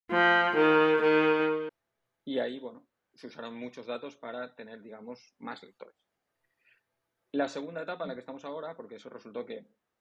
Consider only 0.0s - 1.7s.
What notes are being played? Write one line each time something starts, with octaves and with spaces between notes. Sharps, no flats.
F3
D#3
D#3